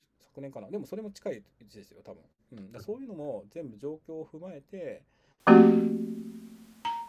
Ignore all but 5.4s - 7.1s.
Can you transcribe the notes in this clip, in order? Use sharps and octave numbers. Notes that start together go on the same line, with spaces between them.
F3 A3 A#3 C4 F#4 G4
A#5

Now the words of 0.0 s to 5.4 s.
昨年かな。でもそれも近いですよ、多分。うん、だそういうのも全部状況を踏まえて、